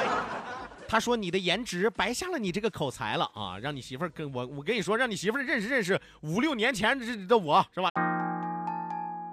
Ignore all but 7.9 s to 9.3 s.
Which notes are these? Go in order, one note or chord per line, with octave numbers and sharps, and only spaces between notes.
F3 A#3 D#4 G5
G#5
G#5
A5
G#5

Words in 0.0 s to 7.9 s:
他说你的颜值白瞎了你这个口才了啊，让你媳妇儿跟我，我跟你说，让你媳妇儿认识认识五六年前的我是吧？